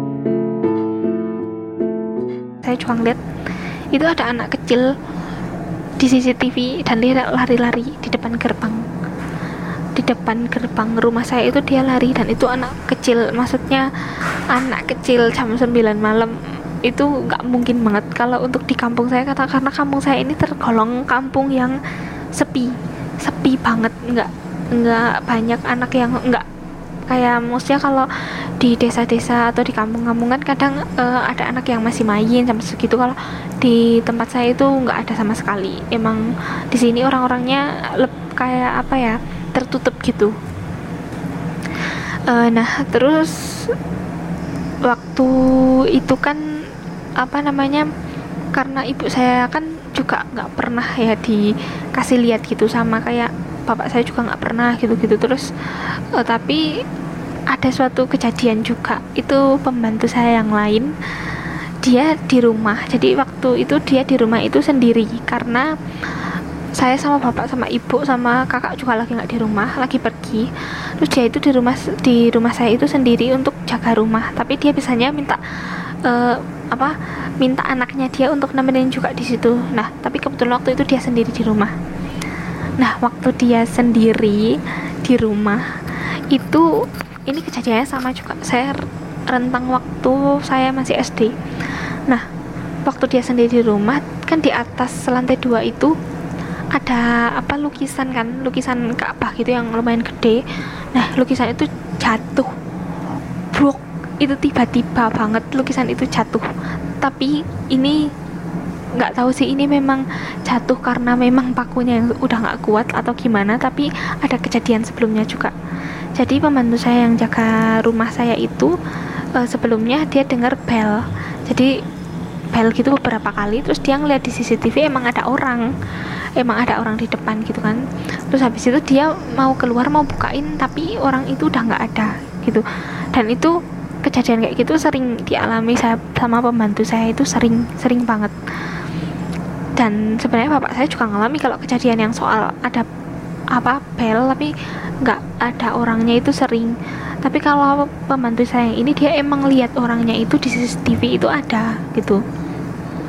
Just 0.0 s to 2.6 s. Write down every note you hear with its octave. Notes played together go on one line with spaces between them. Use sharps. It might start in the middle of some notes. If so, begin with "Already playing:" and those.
Already playing: C#3 F3 A3
F3 A3
A2 A4
F3 A3
A2
F3 A3
B2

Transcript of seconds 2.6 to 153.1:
saya juga ngeliat itu ada anak kecil di CCTV dan dia lari-lari di depan gerbang. Di depan gerbang rumah saya itu dia lari dan itu anak kecil maksudnya anak kecil jam 9 malam itu nggak mungkin banget. Kalau untuk di kampung saya kata karena kampung saya ini tergolong kampung yang sepi sepi banget nggak nggak banyak anak yang nggak kayak maksudnya kalau di desa-desa atau di kampung-kampung kan kadang uh, ada anak yang masih main sama segitu. Kalau di tempat saya itu nggak ada sama sekali. Emang di sini orang-orangnya kayak apa ya tertutup gitu. Uh, nah terus waktu itu kan apa namanya karena ibu saya kan juga nggak pernah ya dikasih lihat gitu sama kayak bapak saya juga nggak pernah gitu-gitu terus. Uh, tapi ada suatu kejadian juga itu pembantu saya yang lain dia di rumah. Jadi waktu itu dia di rumah itu sendiri karena saya sama bapak sama ibu sama kakak juga lagi nggak di rumah lagi pergi. Terus dia itu di rumah di rumah saya itu sendiri untuk jaga rumah. Tapi dia biasanya minta uh, apa minta anaknya dia untuk nemenin juga di situ. Nah tapi kebetulan waktu itu dia sendiri di rumah nah waktu dia sendiri di rumah itu ini kejadiannya sama juga. Saya rentang waktu saya masih SD nah waktu dia sendiri di rumah kan di atas lantai dua itu ada apa lukisan kan? Lukisan Ka'bah gitu yang lumayan gede. Nah lukisan itu jatuh. Brok. Itu tiba-tiba banget lukisan itu jatuh. Tapi ini nggak tahu sih ini memang jatuh karena memang pakunya yang udah nggak kuat atau gimana tapi ada kejadian sebelumnya juga. Jadi pembantu saya yang jaga rumah saya itu uh, sebelumnya dia dengar bel. Jadi bel gitu beberapa kali terus dia ngeliat di CCTV emang ada orang emang ada orang di depan gitu kan. Terus habis itu dia mau keluar mau bukain tapi orang itu udah nggak ada gitu. Dan itu kejadian kayak gitu sering dialami saya sama pembantu saya itu sering sering banget dan sebenarnya bapak saya juga ngalami kalau kejadian yang soal ada apa bel tapi nggak ada orangnya itu sering. Tapi kalau pembantu saya ini dia emang lihat orangnya itu di CCTV itu ada gitu.